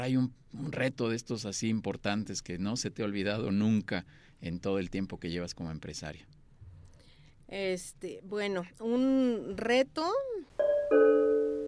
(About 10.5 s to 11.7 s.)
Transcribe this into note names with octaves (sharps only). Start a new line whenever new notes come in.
D5
D4 A4 C5